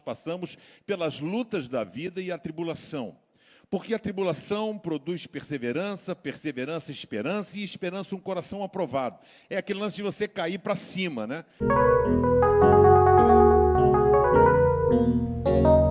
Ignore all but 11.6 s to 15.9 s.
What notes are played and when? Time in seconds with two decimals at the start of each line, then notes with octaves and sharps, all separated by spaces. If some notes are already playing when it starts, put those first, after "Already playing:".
Already playing: C#2 B2 G#3 A#4
11.70 C#5
11.76 B4
12.05 E2 B2 G#3
12.23 B4
12.42 G#4
12.62 F#2 C#3 G#3 F#4
12.72 G#4
12.84 F#4
12.95 G#4
13.06 F#4
13.17 D#2 D#3 A#3 G#4
13.29 F#4
13.40 G#4
13.51 F#4
13.75 C#2 B2 G#3 F#4
13.94 G#4
14.13 C#5
14.24 B4
14.32 E2 C#3 G#3 A#4
14.46 B4
14.89 E2 B2 A#3
15.46 D#2 C#3 F#3 A#3 C#4
15.65 D#4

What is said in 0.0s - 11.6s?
passamos pelas lutas da vida e a tribulação. Porque a tribulação produz perseverança, perseverança, esperança e esperança um coração aprovado. É aquele lance de você cair para cima, né?